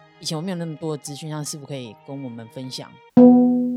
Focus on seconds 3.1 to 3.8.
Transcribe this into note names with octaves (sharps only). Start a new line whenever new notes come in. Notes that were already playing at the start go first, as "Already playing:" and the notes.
B3